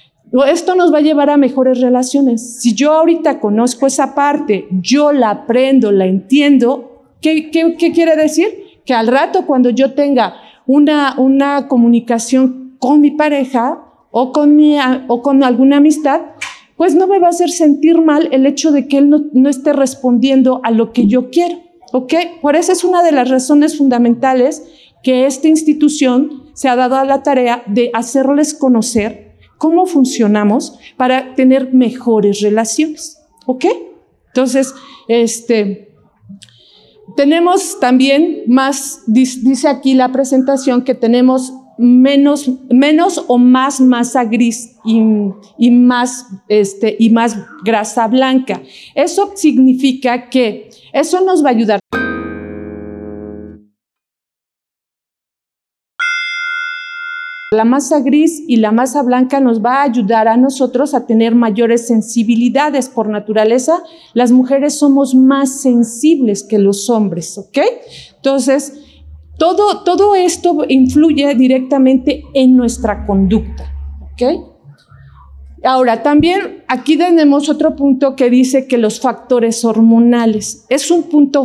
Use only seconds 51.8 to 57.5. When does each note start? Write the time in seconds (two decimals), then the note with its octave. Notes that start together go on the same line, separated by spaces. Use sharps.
51.93 E2 G#2 A#3 C4 E4 D#6 G6
56.00 F6 F#6 C7 E7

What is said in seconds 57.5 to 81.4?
La masa gris y la masa blanca nos va a ayudar a nosotros a tener mayores sensibilidades. Por naturaleza, las mujeres somos más sensibles que los hombres, ¿ok? Entonces, todo, todo esto influye directamente en nuestra conducta. ¿ok? Ahora, también aquí tenemos otro punto que dice que los factores hormonales es un punto